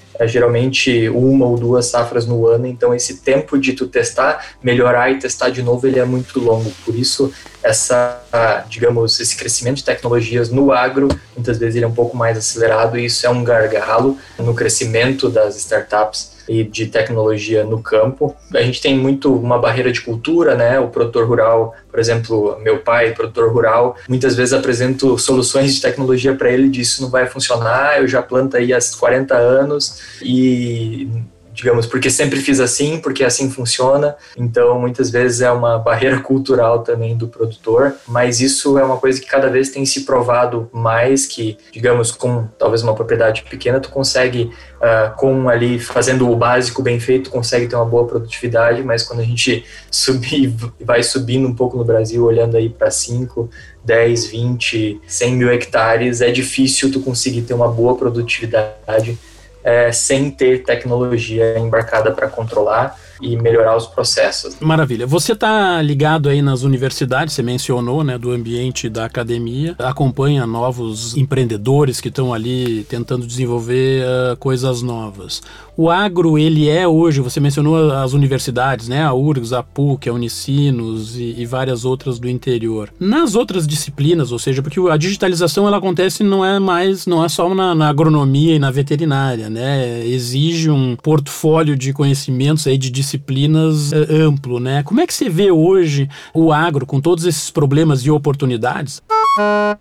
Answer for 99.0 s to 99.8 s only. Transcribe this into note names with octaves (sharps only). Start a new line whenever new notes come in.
A4
C#6
G#3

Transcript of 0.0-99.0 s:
é, geralmente uma ou duas safras no ano, então esse tempo de tu testar, melhorar e testar de novo, ele é muito longo. Por isso, essa, digamos, esse crescimento de tecnologias no agro, muitas vezes ele é um pouco mais acelerado e isso é um gargalo no crescimento das startups e de tecnologia no campo. A gente tem muito uma barreira de cultura, né? O produtor rural, por exemplo, meu pai, produtor rural, muitas vezes apresento soluções de tecnologia para ele, diz isso não vai funcionar, eu já planto aí há 40 anos e digamos, porque sempre fiz assim, porque assim funciona. Então, muitas vezes é uma barreira cultural também do produtor, mas isso é uma coisa que cada vez tem se provado mais que, digamos, com talvez uma propriedade pequena, tu consegue, uh, com ali, fazendo o básico bem feito, consegue ter uma boa produtividade, mas quando a gente subir, vai subindo um pouco no Brasil, olhando aí para 5, 10, 20, 100 mil hectares, é difícil tu conseguir ter uma boa produtividade é, sem ter tecnologia embarcada para controlar. e melhorar os processos. Maravilha. Você está ligado aí nas universidades, você mencionou, né, do ambiente da academia, acompanha novos empreendedores que estão ali tentando desenvolver uh, coisas novas. O agro, ele é hoje, você mencionou as universidades, né, a URGS, a PUC, a Unicinos e, e várias outras do interior. Nas outras disciplinas, ou seja, porque a digitalização ela acontece não é mais, não é só na, na agronomia e na veterinária, né, exige um portfólio de conhecimentos aí de disciplinas uh, amplo, né. Como é que você vê hoje o agro com todos esses problemas e oportunidades?